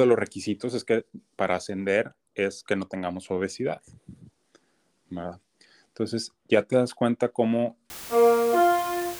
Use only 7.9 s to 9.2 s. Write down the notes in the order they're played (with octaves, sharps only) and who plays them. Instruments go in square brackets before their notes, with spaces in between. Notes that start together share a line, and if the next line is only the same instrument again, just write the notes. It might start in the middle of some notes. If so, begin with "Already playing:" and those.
[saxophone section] A#3
F4